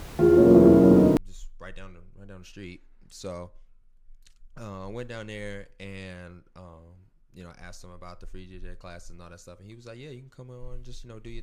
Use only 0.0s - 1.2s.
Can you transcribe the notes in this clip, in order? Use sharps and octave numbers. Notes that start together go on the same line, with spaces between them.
E2 F4
B2 F#3 A#3 C#4
E2 E4
B2 F#3 A#3 C#4
D2 D#4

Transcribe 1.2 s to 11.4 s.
just right down the right down the street. So uh, went down there and um, you know asked him about the free DJ classes and all that stuff, and he was like, "Yeah, you can come on, just you know do your